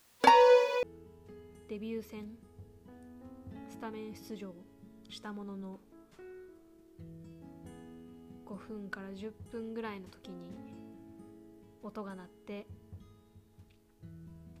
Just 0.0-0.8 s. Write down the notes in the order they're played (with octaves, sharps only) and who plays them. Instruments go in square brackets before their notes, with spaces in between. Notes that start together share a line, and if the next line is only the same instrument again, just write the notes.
[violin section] B4 [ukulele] C#5 A#5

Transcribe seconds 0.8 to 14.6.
デビュー戦スタメン出場したものの 5分から10分ぐらいの時に 音が鳴って